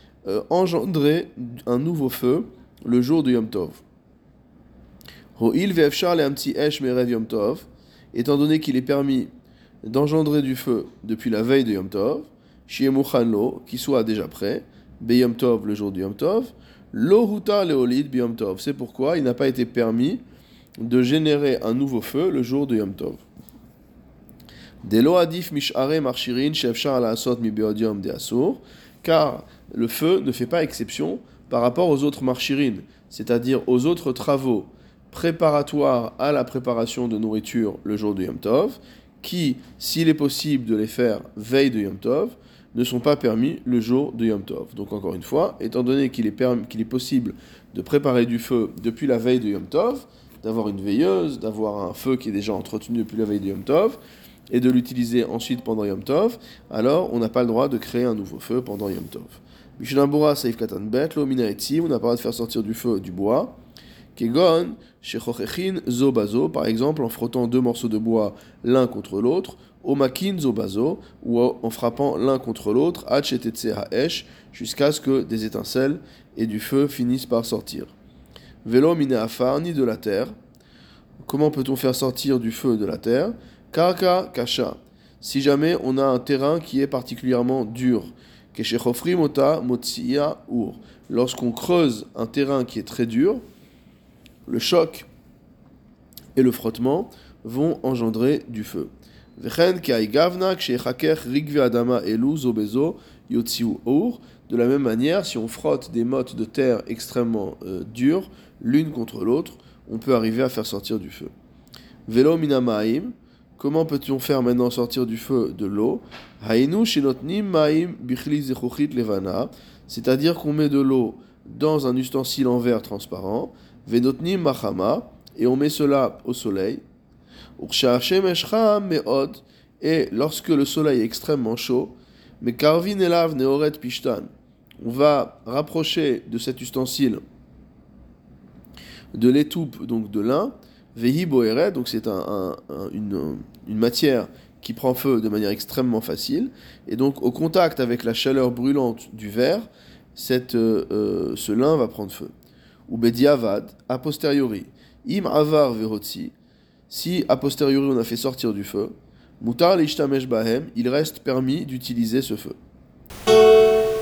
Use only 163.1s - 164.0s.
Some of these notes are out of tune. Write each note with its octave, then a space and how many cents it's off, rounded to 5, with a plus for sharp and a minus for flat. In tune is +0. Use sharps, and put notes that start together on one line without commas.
A3 +0 F#4 +0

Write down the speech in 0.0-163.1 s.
euh, engendrer un nouveau feu le jour de Yom Tov. Ho'il Ve'efshar Le'amtzi Esh Merev Yom Tov, étant donné qu'il est permis d'engendrer du feu depuis la veille de Yom Tov, Lo, qui soit déjà prêt, Be Yom Tov le jour de Yom Tov, Lohuta leolid biyom tov. C'est pourquoi il n'a pas été permis de générer un nouveau feu le jour de Yom Tov. adif mishare marchirin shefshar la asot mi de asur, car le feu ne fait pas exception par rapport aux autres marchirines, c'est-à-dire aux autres travaux préparatoires à la préparation de nourriture le jour de Yom Tov, qui, s'il est possible de les faire veille de Yom Tov, ne sont pas permis le jour de Yom Tov. Donc encore une fois, étant donné qu'il est, possible de préparer du feu depuis la veille de Yom Tov, d'avoir une veilleuse, d'avoir un feu qui est déjà entretenu depuis la veille de Yom Tov, et de l'utiliser ensuite pendant Yom Tov, alors on n'a pas le droit de créer un nouveau feu pendant Yom Tov. Mishnambura Saif Katan Bet, on n'a pas le droit de faire sortir du feu du bois. Kegon, Zobazo, par exemple en frottant deux morceaux de bois l'un contre l'autre, Omakin Zobazo, ou en frappant l'un contre l'autre, Haesh, jusqu'à ce que des étincelles et du feu finissent par sortir. Velo Mineafar, ni de la terre. Comment peut-on faire sortir du feu de la terre? Karka Kasha. Si jamais on a un terrain qui est particulièrement dur, Mota Ur. Lorsqu'on creuse un terrain qui est très dur, le choc et le frottement vont engendrer du feu. De la même manière, si on frotte des mottes de terre extrêmement euh, dures, l'une contre l'autre, on peut arriver à faire sortir du feu. Velo minamaim, comment peut-on faire maintenant sortir du feu de l'eau? C'est-à-dire qu'on met de l'eau dans un ustensile en verre transparent, Venotnim machama, et on met cela au soleil. Et lorsque le soleil est extrêmement chaud, mais karvin elav neoret pishtan, on va rapprocher de cet ustensile de l'étoupe, donc de lin, vehi boeret, donc c'est un, une, une matière qui prend feu de manière extrêmement facile, et donc au contact avec la chaleur brûlante du verre, cette, euh, euh, ce lin va prendre feu ou bediavad, a posteriori, im avar verotzi, si a posteriori on a fait sortir du feu, mutar l'ishtamesh bahem, il reste permis d'utiliser ce feu.